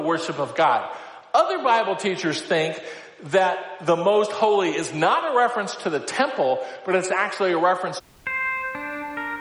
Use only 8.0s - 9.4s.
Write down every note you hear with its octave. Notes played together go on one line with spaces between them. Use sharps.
C5
D4
A#4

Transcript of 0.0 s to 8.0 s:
worship of God. Other Bible teachers think that the most holy is not a reference to the temple, but it's actually a reference